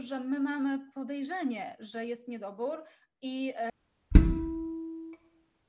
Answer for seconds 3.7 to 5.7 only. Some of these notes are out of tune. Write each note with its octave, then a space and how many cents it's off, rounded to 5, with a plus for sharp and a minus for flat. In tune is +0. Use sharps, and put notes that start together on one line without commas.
E4 -20